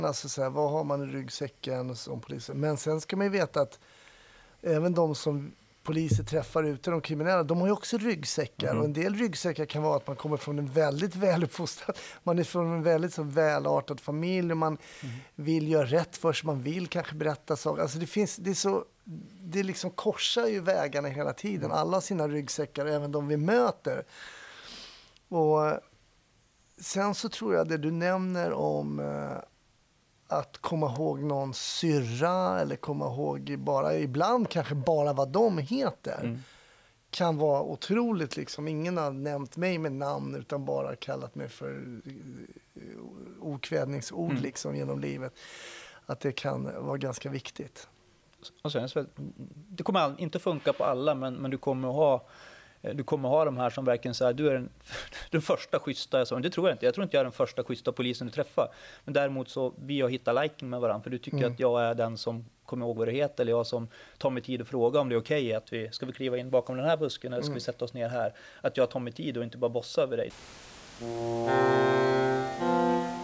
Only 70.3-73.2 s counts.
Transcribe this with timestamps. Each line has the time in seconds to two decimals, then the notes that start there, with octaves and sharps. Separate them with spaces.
71.01 A#2
71.47 C3
72.60 F3 B3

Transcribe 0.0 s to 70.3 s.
Alltså så här, vad har man i ryggsäcken som polis? Men sen ska man ju veta att även de som poliser träffar ute, de kriminella, de har ju också ryggsäckar. Mm. Och en del ryggsäckar kan vara att man kommer från en väldigt väluppfostrad, man är från en väldigt så välartad familj och man mm. vill göra rätt för sig, man vill kanske berätta saker. Alltså det finns, det är så, det liksom korsar ju vägarna hela tiden. Mm. Alla har sina ryggsäckar, även de vi möter. Och sen så tror jag det du nämner om eh, att komma ihåg någon syrra eller komma ihåg bara ibland kanske bara vad de heter. Mm. Kan vara otroligt liksom. Ingen har nämnt mig med namn utan bara kallat mig för eh, okvädningsord mm. liksom genom livet. Att det kan vara ganska viktigt. det kommer inte funka på alla men, men du kommer att ha du kommer ha de här som verkligen säger du är den, den första schyssta, jag det tror jag inte, jag tror inte jag är den första schyssta polisen du träffar. Men däremot så, vi har hittat liking med varandra, för du tycker mm. att jag är den som kommer ihåg vad det heter, eller jag som tar mig tid att fråga om det är okej okay, att vi, ska vi kliva in bakom den här busken eller ska mm. vi sätta oss ner här? Att jag tar mig tid och inte bara bossar över dig.